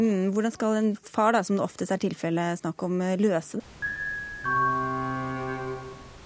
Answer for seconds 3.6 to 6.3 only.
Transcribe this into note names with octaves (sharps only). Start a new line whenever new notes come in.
G#6 A6
C3 C#6 G6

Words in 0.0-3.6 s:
Mm, hvordan skal en far, da, som det oftest er tilfellet snakk om, eh, løse